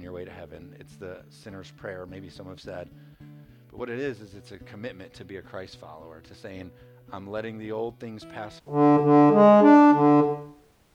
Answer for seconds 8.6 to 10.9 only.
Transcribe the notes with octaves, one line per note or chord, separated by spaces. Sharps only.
D3
D3
G#3
D4
D3